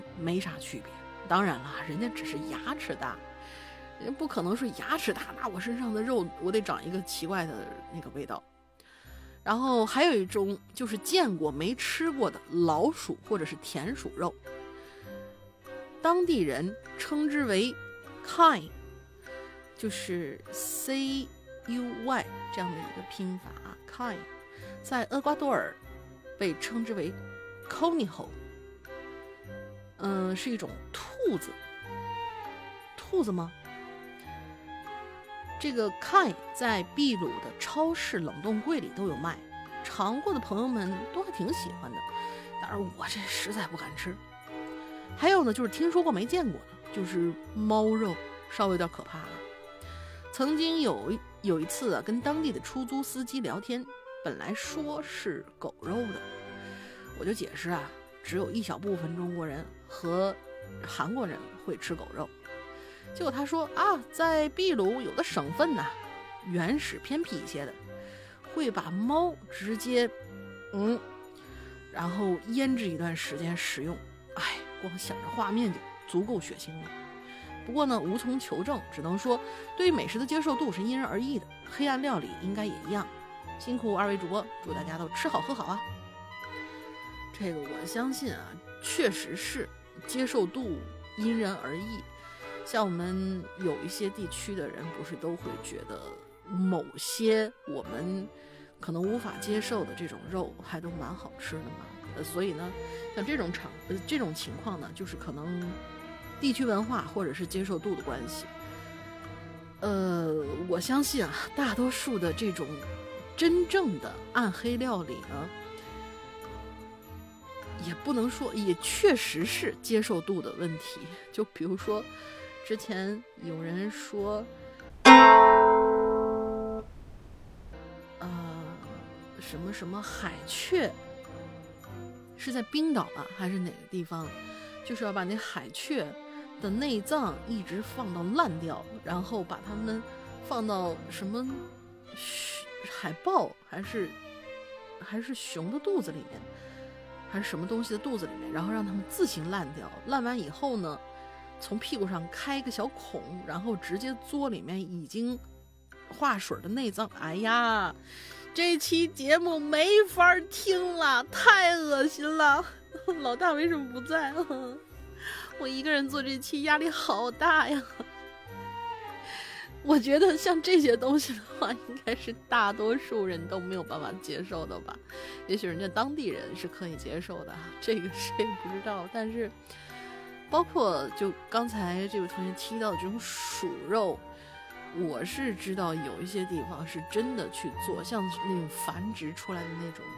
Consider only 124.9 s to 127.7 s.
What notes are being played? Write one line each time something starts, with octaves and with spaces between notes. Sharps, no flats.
A3 C4 B4 A#5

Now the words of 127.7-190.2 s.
呃，什么什么海雀，是在冰岛吧，还是哪个地方？就是要把那海雀的内脏一直放到烂掉，然后把它们放到什么海豹还是还是熊的肚子里面，还是什么东西的肚子里面，然后让它们自行烂掉。烂完以后呢？从屁股上开个小孔，然后直接嘬里面已经化水的内脏。哎呀，这期节目没法听了，太恶心了！老大为什么不在？我一个人做这期压力好大呀！我觉得像这些东西的话，应该是大多数人都没有办法接受的吧？也许人家当地人是可以接受的，这个谁也不知道。但是。包括就刚才这位同学提到的这种鼠肉，我是知道有一些地方是真的去做，像那种繁殖出来的那种